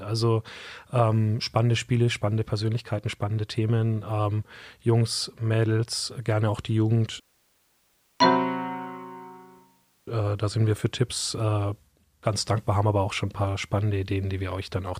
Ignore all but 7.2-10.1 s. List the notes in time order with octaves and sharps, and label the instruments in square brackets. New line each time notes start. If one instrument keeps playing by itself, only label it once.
[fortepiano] C3 F#3 [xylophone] C5 E5 B5